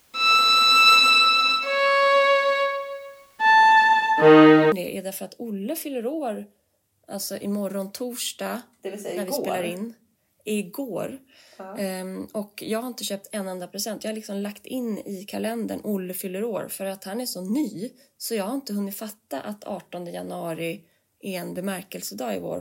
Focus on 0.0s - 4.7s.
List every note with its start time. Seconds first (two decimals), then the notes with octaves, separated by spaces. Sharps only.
0.18 E6
1.67 C#5
3.41 A5
4.20 D#3 D#4